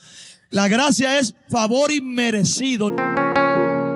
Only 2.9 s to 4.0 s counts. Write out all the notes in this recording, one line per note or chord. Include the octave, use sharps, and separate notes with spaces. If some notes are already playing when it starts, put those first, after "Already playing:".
Already playing: C#3 F3 A#3 F4 A#4
C4
C#4
C#4
C#3 F3 A#3 F4 A#4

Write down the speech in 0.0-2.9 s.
La gracia es favor inmerecido.